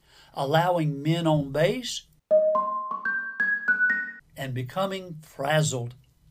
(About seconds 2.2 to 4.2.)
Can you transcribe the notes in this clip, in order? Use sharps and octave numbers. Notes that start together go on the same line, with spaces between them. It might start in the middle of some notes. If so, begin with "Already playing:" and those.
D#5
C6
C#6
G6
G#6
F#6
A#6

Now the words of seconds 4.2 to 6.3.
and becoming frazzled.